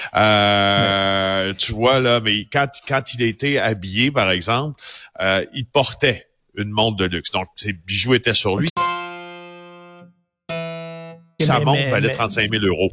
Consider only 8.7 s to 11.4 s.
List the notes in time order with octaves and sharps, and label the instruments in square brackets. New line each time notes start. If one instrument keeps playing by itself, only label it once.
[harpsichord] F3 C5 [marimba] C6
[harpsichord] E3